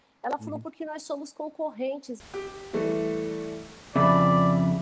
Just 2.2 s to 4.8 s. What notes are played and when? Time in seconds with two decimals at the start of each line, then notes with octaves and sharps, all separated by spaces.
2.34 G4
2.73 E3 G3 A3
3.96 F2 C#3 D5 E5 B5